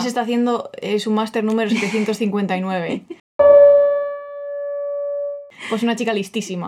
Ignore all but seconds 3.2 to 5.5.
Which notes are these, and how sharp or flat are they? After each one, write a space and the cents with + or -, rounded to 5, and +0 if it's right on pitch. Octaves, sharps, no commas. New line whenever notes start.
D5 -45